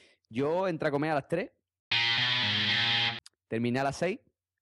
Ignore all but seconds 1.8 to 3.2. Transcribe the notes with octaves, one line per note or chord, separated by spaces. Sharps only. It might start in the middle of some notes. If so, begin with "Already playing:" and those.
A#2
B2
G#2
A#2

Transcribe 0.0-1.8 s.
Yo entré a comer a las 3,